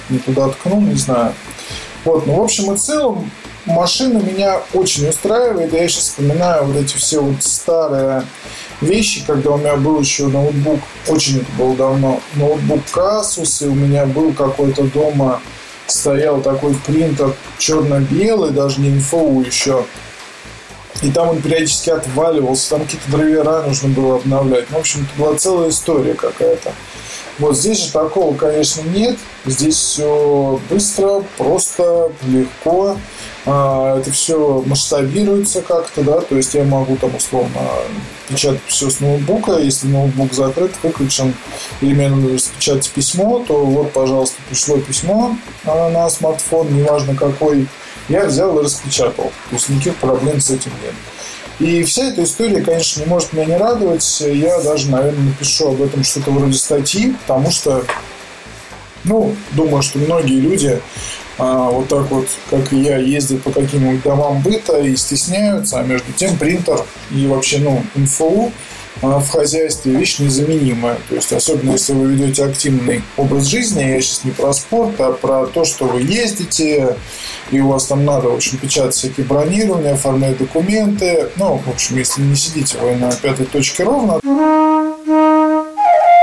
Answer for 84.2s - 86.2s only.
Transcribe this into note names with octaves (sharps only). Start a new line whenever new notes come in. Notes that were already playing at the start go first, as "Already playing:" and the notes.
C#4
D#4
D#4
G#5
F5
D#5
G#5
F5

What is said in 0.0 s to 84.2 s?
не туда ткнул, не знаю. Вот, ну, в общем и целом, машина меня очень устраивает. Я сейчас вспоминаю вот эти все вот старые вещи, когда у меня был еще ноутбук, очень это было давно, ноутбук Asus, и у меня был какой-то дома стоял такой принтер черно-белый, даже не инфоу еще. И там он периодически отваливался, там какие-то драйвера нужно было обновлять. Ну, в общем, это была целая история какая-то. Вот здесь же такого, конечно, нет. Здесь все быстро, просто, легко. А, это все масштабируется как-то, да, то есть я могу там условно печатать все с ноутбука, если ноутбук закрыт, выключен, или мне нужно распечатать письмо, то вот, пожалуйста, пришло письмо на смартфон, неважно какой, я взял и распечатал. То есть никаких проблем с этим нет. И вся эта история, конечно, не может меня не радовать. Я даже, наверное, напишу об этом что-то вроде статьи, потому что, ну, думаю, что многие люди а, вот так вот, как и я, ездят по каким-нибудь домам быта и стесняются, а между тем принтер и вообще, ну, инфу в хозяйстве вещь незаменимая. То есть, особенно если вы ведете активный образ жизни, я сейчас не про спорт, а про то, что вы ездите, и у вас там надо, в общем, печатать всякие бронирования, оформлять документы. Ну, в общем, если не сидите вы на пятой точке ровно,